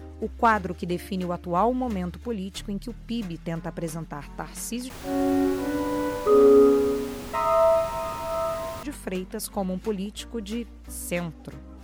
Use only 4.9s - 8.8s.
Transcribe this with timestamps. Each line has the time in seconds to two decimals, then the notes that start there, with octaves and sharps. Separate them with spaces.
5.03 C#4 F#4
5.59 D4 B4
6.26 B3 C#4 G#4 D#6
7.33 E5 A#5 C6 D#6 E6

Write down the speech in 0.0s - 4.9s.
o quadro que define o atual momento político em que o PIB tenta apresentar Tarcísio